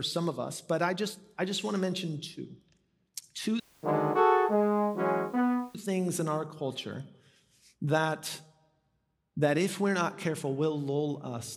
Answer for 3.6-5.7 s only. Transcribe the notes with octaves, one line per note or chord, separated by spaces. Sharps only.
D3 D#3 F#3 G#3
F#4 G#4 A4
G#3
E3 F#3 G#3 C#4
B3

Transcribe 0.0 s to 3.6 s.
some of us, but I just, I just want to mention two. Two